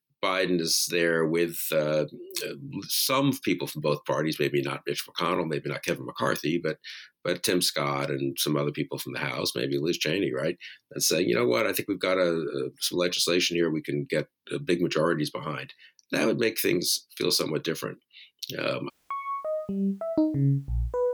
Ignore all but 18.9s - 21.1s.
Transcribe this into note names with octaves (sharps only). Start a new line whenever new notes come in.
C#6
D#5
G3
E5
D#4
C#3
A#1
B4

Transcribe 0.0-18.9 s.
Biden is there with uh, some people from both parties, maybe not Mitch McConnell, maybe not Kevin McCarthy, but but Tim Scott and some other people from the House, maybe Liz Cheney, right? And saying, you know what, I think we've got a, a, some legislation here we can get big majorities behind. That would make things feel somewhat different, um,